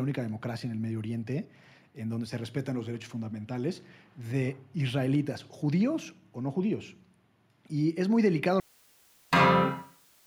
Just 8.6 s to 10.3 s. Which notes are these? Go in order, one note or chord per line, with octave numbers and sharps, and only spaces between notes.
F2 C#3 G3 C4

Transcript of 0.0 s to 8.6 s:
única democracia en el Medio Oriente en donde se respetan los derechos fundamentales de israelitas, judíos o no judíos. Y es muy delicado